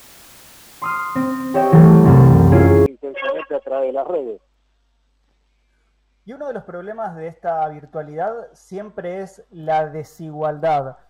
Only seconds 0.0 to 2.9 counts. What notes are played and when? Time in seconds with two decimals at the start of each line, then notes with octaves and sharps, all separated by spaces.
0.82 C6 D#6 F6
1.15 C4
1.54 G4 C#5 D#5 E5 G5
1.72 E3 F#3 G3 A3
2.04 C2 F#2 C3
2.51 C#4 E4 F4 G#4 C7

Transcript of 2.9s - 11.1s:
intensamente a través de las redes. Y uno de los problemas de esta virtualidad siempre es la desigualdad.